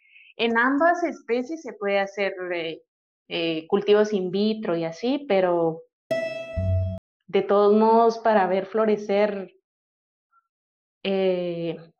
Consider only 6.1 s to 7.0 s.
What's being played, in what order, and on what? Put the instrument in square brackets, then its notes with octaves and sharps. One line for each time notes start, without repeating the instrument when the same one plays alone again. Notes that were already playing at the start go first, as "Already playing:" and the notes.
[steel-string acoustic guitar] E5
[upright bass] F#2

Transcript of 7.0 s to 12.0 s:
de todos modos para ver florecer eh,